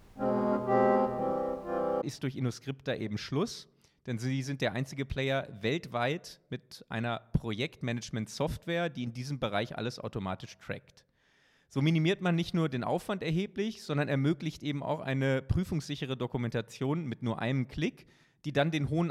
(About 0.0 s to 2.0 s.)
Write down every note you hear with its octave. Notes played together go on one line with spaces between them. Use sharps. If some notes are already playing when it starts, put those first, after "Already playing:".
B2 G#3 C4 C#4
C4
C#4
B2 G#3 C4 G4
E3 G3 C4
E3 G3 C4 F4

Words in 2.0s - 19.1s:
ist durch InnoScripta eben Schluss, denn sie sind der einzige Player weltweit mit einer Projektmanagement-Software, die in diesem Bereich alles automatisch trackt. So minimiert man nicht nur den Aufwand erheblich, sondern ermöglicht eben auch eine prüfungssichere Dokumentation mit nur einem Klick, die dann den hohen